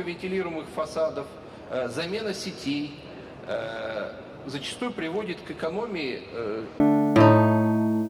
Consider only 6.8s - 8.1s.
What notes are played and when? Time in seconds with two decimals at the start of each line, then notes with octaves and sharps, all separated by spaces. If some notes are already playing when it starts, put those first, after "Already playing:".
Already playing: D3 A3 D4
7.16 A2 A3 D#4